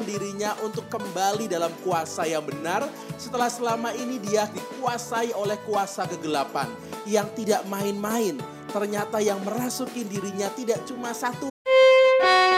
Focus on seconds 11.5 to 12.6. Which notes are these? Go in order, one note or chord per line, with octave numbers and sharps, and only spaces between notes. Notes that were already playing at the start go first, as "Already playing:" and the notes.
C5
F#4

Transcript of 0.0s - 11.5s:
dirinya untuk kembali dalam kuasa yang benar setelah selama ini dia dikuasai oleh kuasa kegelapan yang tidak main-main. Ternyata yang merasuki dirinya tidak cuma satu